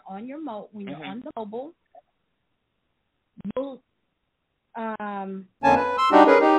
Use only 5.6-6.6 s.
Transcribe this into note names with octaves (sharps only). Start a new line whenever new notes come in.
F2 D3 A#3 C#4 G#5 A5
B4
C6 E6
G3 D4 D#4 F#4 G4
C#4 G#4 A#4 B4
D#4 G4